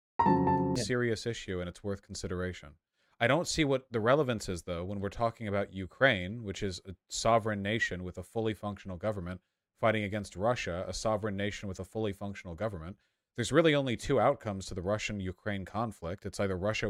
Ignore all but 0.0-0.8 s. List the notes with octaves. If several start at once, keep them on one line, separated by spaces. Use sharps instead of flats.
A#5
F2 C#3 F#3 A5
A5